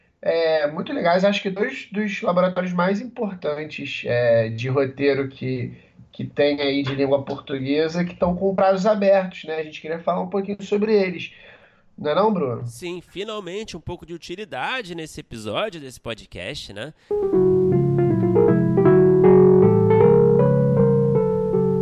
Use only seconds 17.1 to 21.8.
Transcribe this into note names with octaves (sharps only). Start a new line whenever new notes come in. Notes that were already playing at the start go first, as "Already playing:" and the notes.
G#4
G4
C#3 F#3 E4 F#4
C#3 F3 G#3 F4
F4
A#2 F#3 E4
F4
G#4 A#4
C3 F3 G#3 E4
G4
D3 F#3 E4 F#4
C#3 F#3 F#4 G#4
A2 E3 G3 G4 A4
A4
C#3 F3 G#3 G#4 A#4
C#3 F3 G#3 B4 C#5
C#3 E3 G3 A#4 C5
D3 F#3 A4 B4
C#3 F#3 G4 A4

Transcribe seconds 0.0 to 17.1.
é, muito legais, acho que dois dos laboratórios mais importantes é, de roteiro que que tem aí de língua portuguesa que estão com prazos abertos, né? A gente queria falar um pouquinho sobre eles. Não é não, Bruno? Sim, finalmente um pouco de utilidade nesse episódio desse podcast, né?